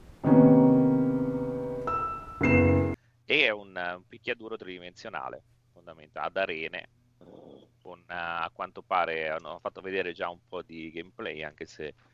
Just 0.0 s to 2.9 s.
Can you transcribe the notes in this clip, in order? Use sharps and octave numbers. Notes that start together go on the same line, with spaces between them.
C3 D#3 A#3 B3 C#4
E6
F#1 B3 C7 E7